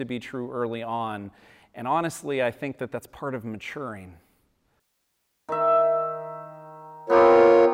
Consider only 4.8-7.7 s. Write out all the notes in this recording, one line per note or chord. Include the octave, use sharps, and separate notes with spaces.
D#3 E5
B3 C4 F4 G4 A#4 C#5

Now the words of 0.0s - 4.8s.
be true early on. And honestly, I think that that's part of maturing.